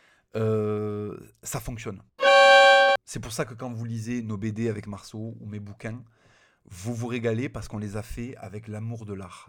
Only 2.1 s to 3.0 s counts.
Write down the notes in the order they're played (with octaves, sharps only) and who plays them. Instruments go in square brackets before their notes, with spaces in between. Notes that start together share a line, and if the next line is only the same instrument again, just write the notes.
[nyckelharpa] C#5 G5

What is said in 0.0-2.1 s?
euh, ça fonctionne.